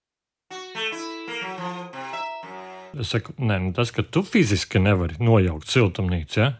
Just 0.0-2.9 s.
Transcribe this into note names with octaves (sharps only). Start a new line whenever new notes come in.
F#4
A3
E4
A#3
F#3
F3
C3
E5
F#2